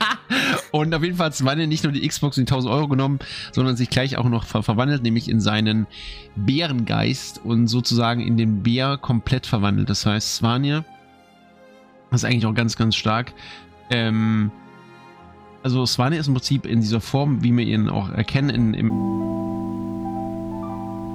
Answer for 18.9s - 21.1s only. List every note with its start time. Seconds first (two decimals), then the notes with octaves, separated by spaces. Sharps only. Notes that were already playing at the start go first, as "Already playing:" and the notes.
Already playing: A2 G3 B3 E4 G5 B5
19.20 E5
20.05 G5
20.16 E5
20.51 E5 A5
20.63 D6
20.69 G5 B5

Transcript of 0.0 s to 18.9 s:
und auf jeden Fall hat Svanne nicht nur die Xbox und die 1000 Euro genommen, sondern sich gleich auch noch ver verwandelt, nämlich in seinen Bärengeist und sozusagen in den Bär komplett verwandelt. Das heißt, Svanir, ist eigentlich auch ganz, ganz stark, ähm, also Swanee ist im Prinzip in dieser Form, wie wir ihn auch erkennen, in, im